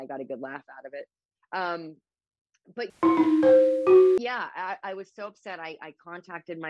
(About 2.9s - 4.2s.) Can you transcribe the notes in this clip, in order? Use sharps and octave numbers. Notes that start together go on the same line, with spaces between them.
E4
D#4
C5
F#4